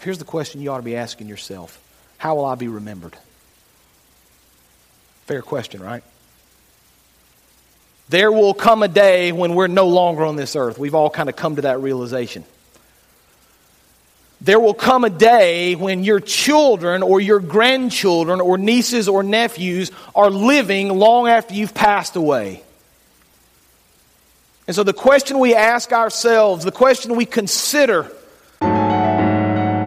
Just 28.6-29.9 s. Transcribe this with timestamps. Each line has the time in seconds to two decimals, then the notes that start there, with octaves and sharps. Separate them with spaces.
28.61 G#2 F#3 A3 A5
28.75 G#5
28.90 F#5
29.04 E5
29.18 G#2 F#3 A3
29.56 F#5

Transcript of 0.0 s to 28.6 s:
Here's the question you ought to be asking yourself How will I be remembered? Fair question, right? There will come a day when we're no longer on this earth. We've all kind of come to that realization. There will come a day when your children or your grandchildren or nieces or nephews are living long after you've passed away. And so the question we ask ourselves, the question we consider,